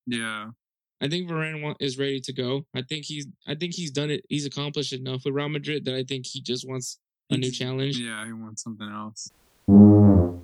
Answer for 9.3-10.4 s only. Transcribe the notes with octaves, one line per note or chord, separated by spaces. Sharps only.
G2
G#2
G2
F2